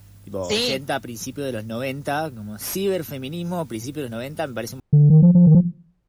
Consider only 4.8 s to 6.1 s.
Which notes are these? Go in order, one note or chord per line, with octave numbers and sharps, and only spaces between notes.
D3
D#3
F3
F3
D#3
F3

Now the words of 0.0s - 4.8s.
tipo 80, principios de los 90, como ciberfeminismo, principios de los 90, me parece un